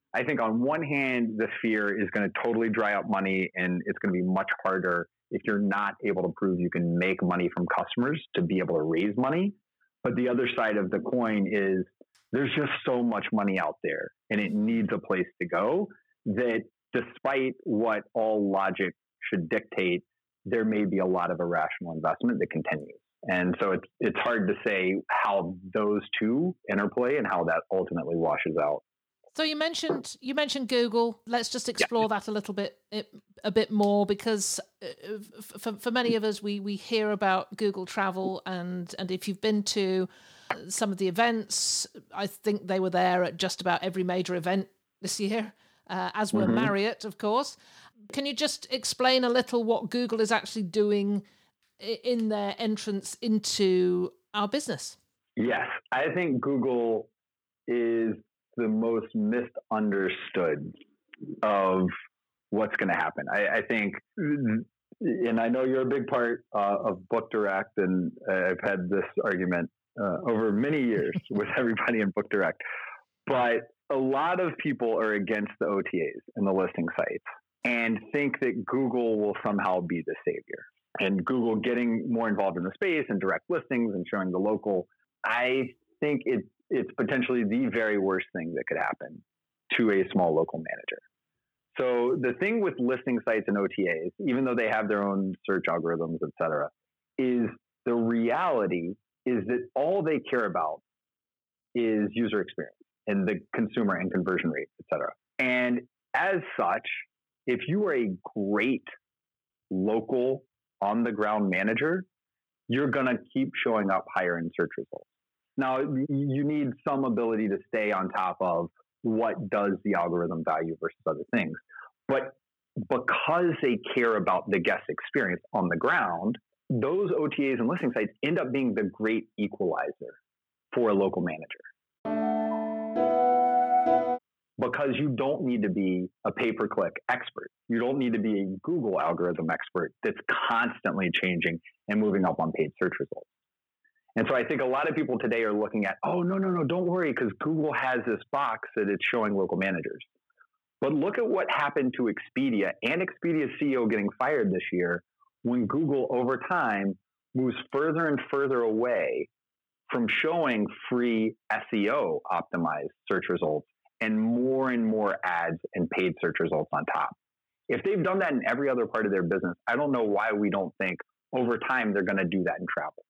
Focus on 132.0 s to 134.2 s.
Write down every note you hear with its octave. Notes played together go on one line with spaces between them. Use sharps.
A3 D4 A5
F#5
A5
B5
A5
B3 E4 F#5
B3 E4